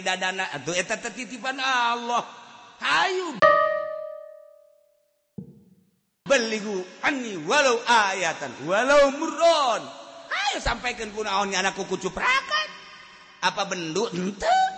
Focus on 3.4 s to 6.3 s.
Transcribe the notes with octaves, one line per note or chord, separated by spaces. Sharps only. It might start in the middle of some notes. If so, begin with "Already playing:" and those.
D5 D#5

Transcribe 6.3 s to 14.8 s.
beligu ani walau ayatan walau muron Ayo sampaikan kunaonnya anakku kuku cuprakan. Apa bendu ente